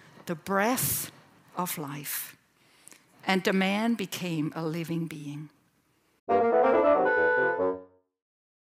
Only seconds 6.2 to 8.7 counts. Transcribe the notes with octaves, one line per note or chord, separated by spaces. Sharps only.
G2 A#3
A#3
E3 A3 B3
A#3 C4
F2 D4 E4
D4 E4
C3 D#3 F#3
A4 B4
E2
C3 F3
F#2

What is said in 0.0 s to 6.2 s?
the breath of life. And the man became a living being.